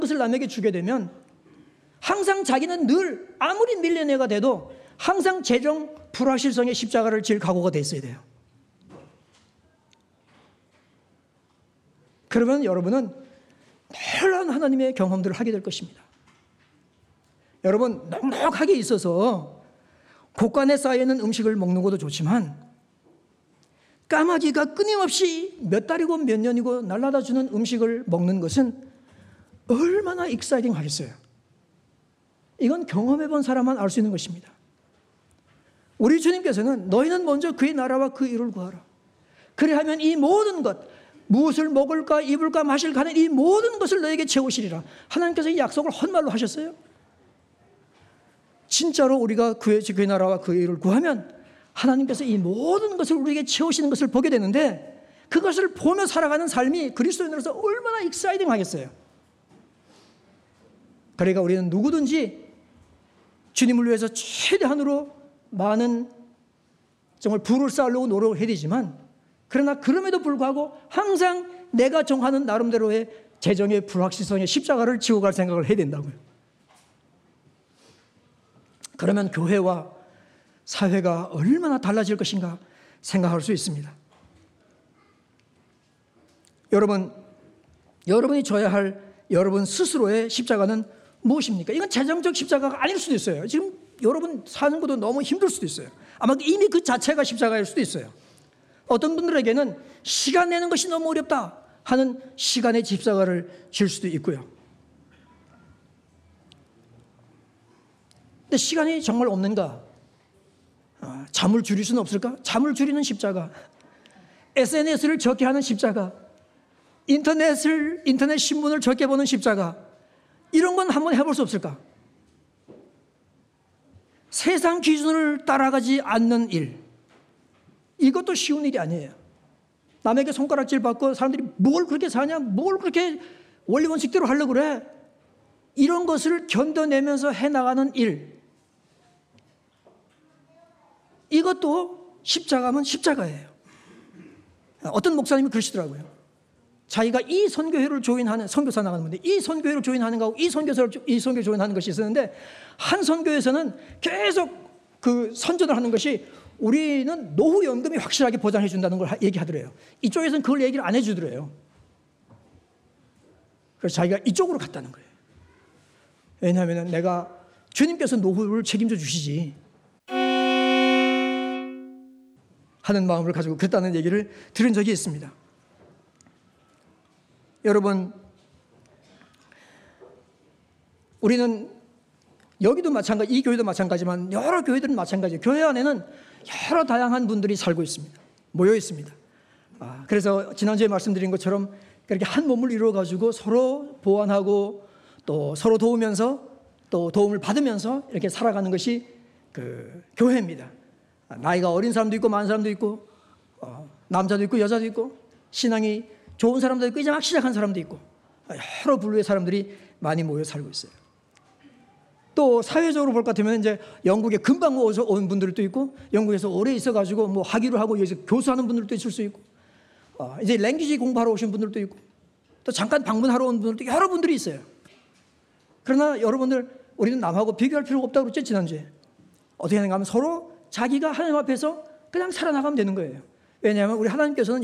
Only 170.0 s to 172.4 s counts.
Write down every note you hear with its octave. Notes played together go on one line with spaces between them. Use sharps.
C4 F#4